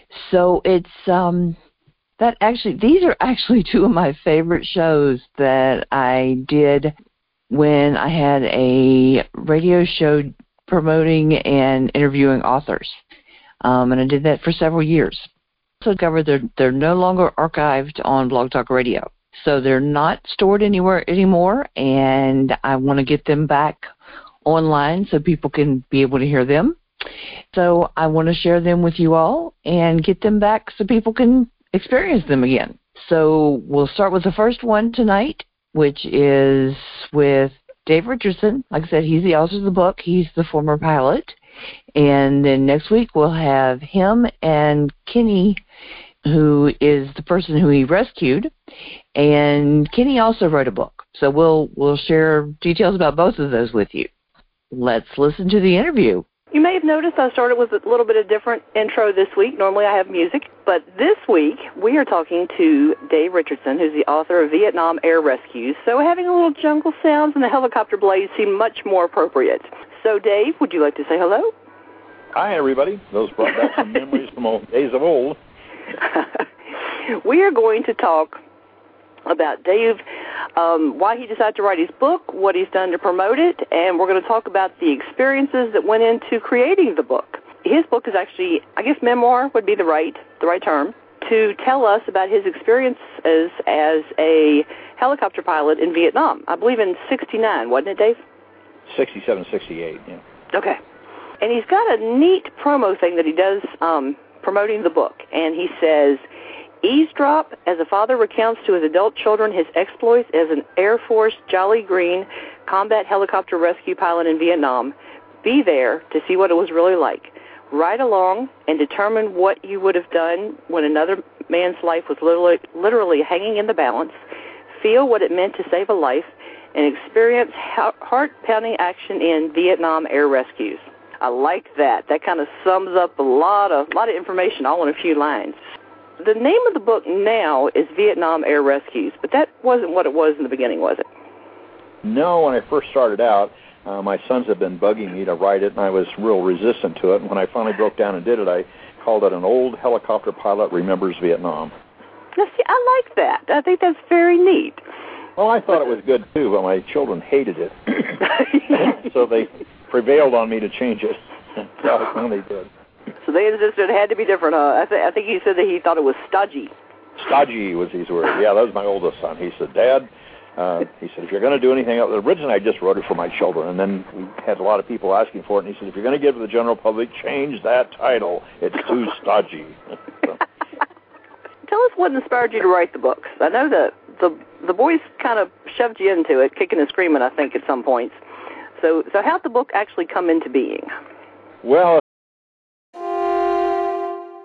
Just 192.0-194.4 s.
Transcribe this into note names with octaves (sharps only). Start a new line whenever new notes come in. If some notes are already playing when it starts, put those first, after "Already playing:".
F4 G4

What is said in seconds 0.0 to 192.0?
So it's um, that actually these are actually two of my favorite shows that I did when I had a radio show promoting and interviewing authors. Um, and I did that for several years. So discovered they're they're no longer archived on Blog Talk Radio. So they're not stored anywhere anymore and I want to get them back online so people can be able to hear them. So I want to share them with you all and get them back so people can experience them again. So we'll start with the first one tonight, which is with Dave Richardson. Like I said, he's the author of the book. He's the former pilot. And then next week we'll have him and Kenny, who is the person who he rescued. And Kenny also wrote a book. So we'll we'll share details about both of those with you. Let's listen to the interview. You may have noticed I started with a little bit of different intro this week. Normally I have music, but this week we are talking to Dave Richardson, who's the author of Vietnam Air Rescues. So having a little jungle sounds and the helicopter blades seem much more appropriate. So Dave, would you like to say hello? Hi everybody. Those brought back some memories from old days of old. we are going to talk about Dave, um, why he decided to write his book, what he's done to promote it, and we're going to talk about the experiences that went into creating the book. His book is actually, I guess, memoir would be the right the right term to tell us about his experiences as a helicopter pilot in Vietnam. I believe in '69, wasn't it, Dave? 67, 68, yeah. Okay. And he's got a neat promo thing that he does um, promoting the book, and he says Eavesdrop as a father recounts to his adult children his exploits as an Air Force Jolly Green combat helicopter rescue pilot in Vietnam. Be there to see what it was really like. Ride along and determine what you would have done when another man's life was literally, literally hanging in the balance. Feel what it meant to save a life and experience heart pounding action in Vietnam air rescues. I like that. That kind of sums up a lot of lot of information all in a few lines the name of the book now is Vietnam Air Rescues, but that wasn't what it was in the beginning, was it? No, when I first started out, uh, my sons had been bugging me to write it, and I was real resistant to it. And when I finally broke down and did it, I called it "An Old Helicopter Pilot Remembers Vietnam." Now, see, I like that. I think that's very neat. Well, I thought it was good too, but my children hated it, so they prevailed on me to change it. so I finally did. So they insisted it had to be different. Uh, I, th- I think he said that he thought it was stodgy. Stodgy was his word. Yeah, that was my oldest son. He said, Dad, uh, he said, if you're going to do anything else, originally I just wrote it for my children, and then we had a lot of people asking for it, and he said, if you're going to give it to the general public, change that title. It's too stodgy. Tell us what inspired you to write the books. I know that the the boys kind of shoved you into it, kicking and screaming. I think at some points. So, so how'd the book actually come into being? Well,